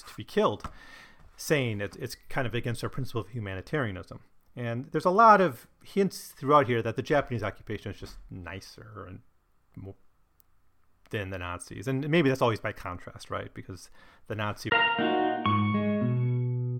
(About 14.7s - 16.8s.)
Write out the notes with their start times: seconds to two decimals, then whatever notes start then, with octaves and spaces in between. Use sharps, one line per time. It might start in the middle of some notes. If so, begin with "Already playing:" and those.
14.72 A#4 F5 A#5
14.99 A#3 D#4 F4 F#4
15.46 G#2 C#6
15.74 G#3
16.01 B2